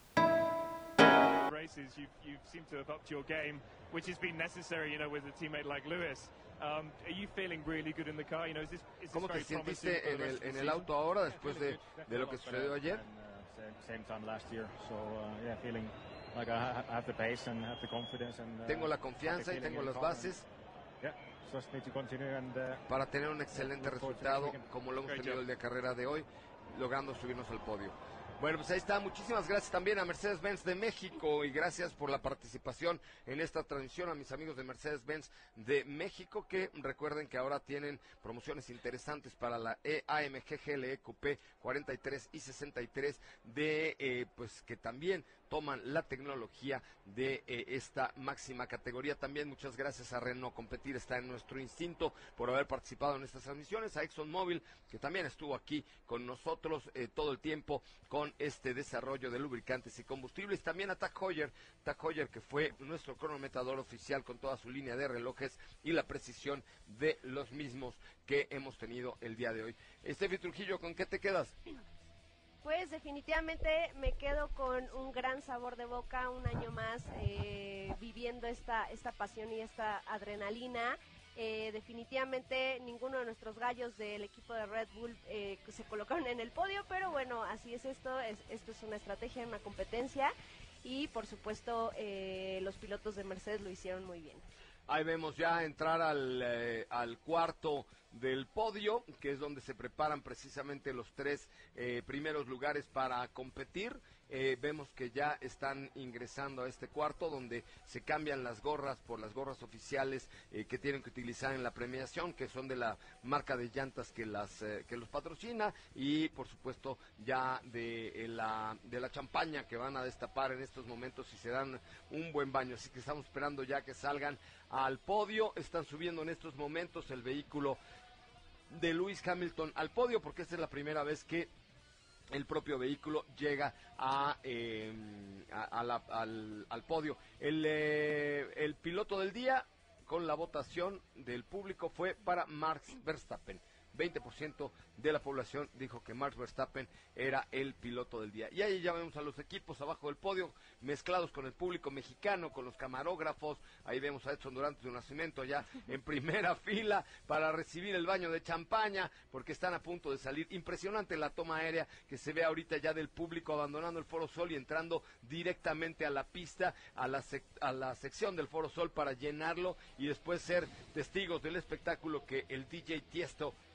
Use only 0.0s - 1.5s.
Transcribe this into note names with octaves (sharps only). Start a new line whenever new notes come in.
E4
C#4 E4 F#4 A#4 B4 D#5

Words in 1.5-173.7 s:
races, you've, you seem to have upped your game, which has been necessary, you know, with a teammate like Lewis. Um, are you feeling really good in the car? You know, is this, is this ¿Cómo te sentiste en el, en el auto ahora después de, de lo que sucedió ayer? And, same, same time last year, so yeah, feeling like I ha- have the pace and have the confidence and. Tengo la confianza y tengo las bases and, Yeah, just need to continue and. Uh, para tener un excelente resultado como lo hemos tenido el de carrera de hoy, logrando subirnos al podio. Bueno, pues ahí está. Muchísimas gracias también a Mercedes-Benz de México y gracias por la participación en esta transmisión a mis amigos de Mercedes-Benz de México que recuerden que ahora tienen promociones interesantes para la E AMG GLE Coupé 43 y 63 de eh, pues que también toman la tecnología de eh, esta máxima categoría. También muchas gracias a Renault Competir está en nuestro instinto por haber participado en estas transmisiones, a ExxonMobil que también estuvo aquí con nosotros eh, todo el tiempo con este desarrollo de lubricantes y combustibles. También a Tag Heuer, Tag Heuer que fue nuestro cronometrador oficial con toda su línea de relojes y la precisión de los mismos que hemos tenido el día de hoy. Estefi Trujillo, ¿con qué te quedas? Pues definitivamente me quedo con un gran sabor de boca, un año más eh, viviendo esta, esta pasión y esta adrenalina. Eh, definitivamente ninguno de nuestros gallos del equipo de Red Bull eh, se colocaron en el podio, pero bueno, así es esto, es, esto es una estrategia, una competencia y por supuesto eh, los pilotos de Mercedes lo hicieron muy bien. Ahí vemos ya entrar al, eh, al cuarto del podio, que es donde se preparan precisamente los tres eh, primeros lugares para competir. Eh, vemos que ya están ingresando a este cuarto donde se cambian las gorras por las gorras oficiales que tienen que utilizar en la premiación, que son de la marca de llantas que las que los patrocina y por supuesto ya de la de la champaña que van a destapar en estos momentos y se dan un buen baño. Así que estamos esperando ya que salgan al podio. Están subiendo en estos momentos el vehículo de Lewis Hamilton al podio porque esta es la primera vez que el propio vehículo llega a, a la- al, al podio. El, eh, el piloto del día con la votación del público fue para Max Verstappen. 20% de la población dijo que Max Verstappen era el piloto del día. Y ahí ya vemos a los equipos abajo del podio, mezclados con el público mexicano, con los camarógrafos. Ahí vemos a Edson Durante de Nacimiento allá en primera fila para recibir el baño de champaña, porque están a punto de salir. Impresionante la toma aérea que se ve ahorita ya del público abandonando el Foro Sol y entrando directamente a la pista, a la, sec- a la sección del Foro Sol para llenarlo y después ser testigos del espectáculo que el DJ Tiesto